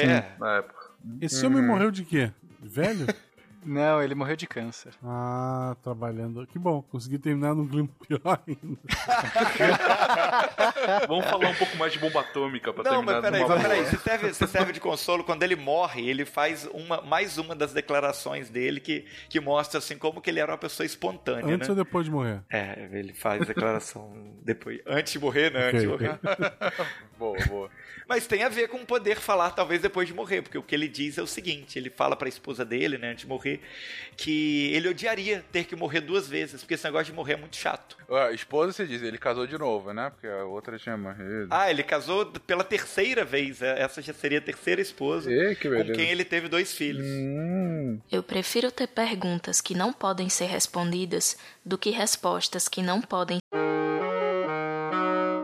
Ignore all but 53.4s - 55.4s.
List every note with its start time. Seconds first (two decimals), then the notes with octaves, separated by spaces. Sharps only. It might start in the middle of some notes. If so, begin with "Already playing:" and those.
53.53 D#3 G#4
53.99 F#3
54.09 A#4
54.20 G#4
54.32 F#4
54.44 D#3 D#4
54.90 F#3